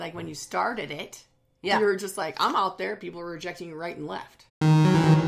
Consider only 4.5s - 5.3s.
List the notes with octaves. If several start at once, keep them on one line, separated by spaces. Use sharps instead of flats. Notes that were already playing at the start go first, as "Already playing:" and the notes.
D#3
F#3
E3
D#3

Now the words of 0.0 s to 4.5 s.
Like when you started it, Yeah. you were just like, I'm out there. People are rejecting you right and left.